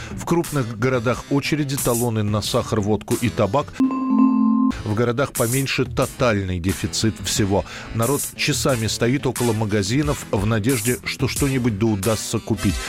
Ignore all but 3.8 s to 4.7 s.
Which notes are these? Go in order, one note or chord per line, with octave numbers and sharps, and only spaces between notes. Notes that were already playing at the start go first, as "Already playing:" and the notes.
Already playing: C4
C4
A3
C4